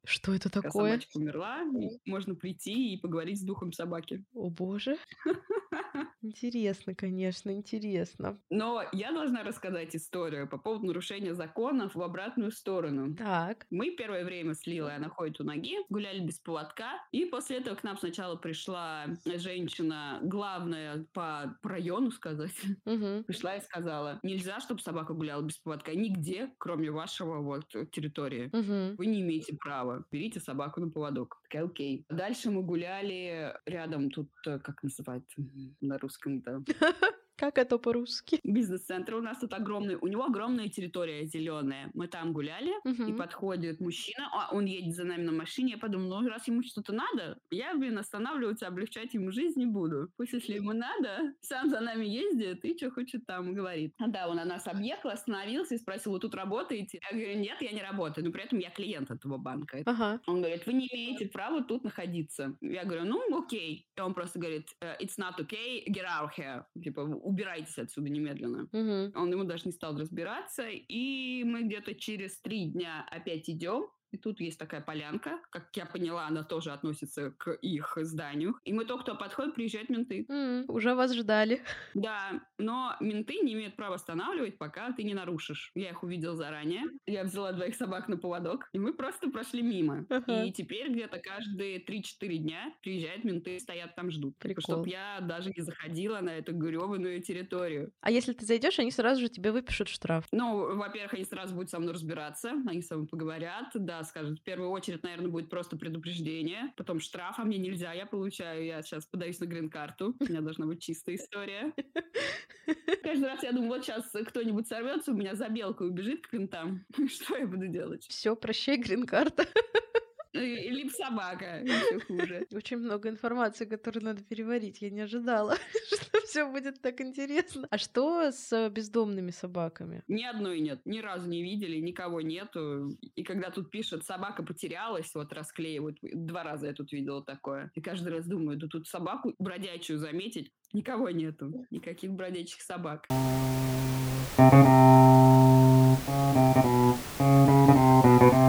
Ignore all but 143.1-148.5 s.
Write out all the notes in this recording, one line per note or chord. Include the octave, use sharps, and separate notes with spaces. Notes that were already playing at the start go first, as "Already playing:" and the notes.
Already playing: C3
C3
C#3
C3
C#3
C3
C3
B2
C#3
C#3
C#3
C3
B2
B2
C3